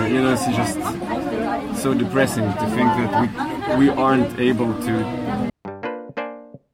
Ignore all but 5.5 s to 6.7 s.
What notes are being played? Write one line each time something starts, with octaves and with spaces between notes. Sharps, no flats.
G2 G3
A#3 D4 F4 B4 C5
A#3 D4 C5 D5 G#5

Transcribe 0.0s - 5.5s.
You know, it's just so depressing to think that we we aren't able to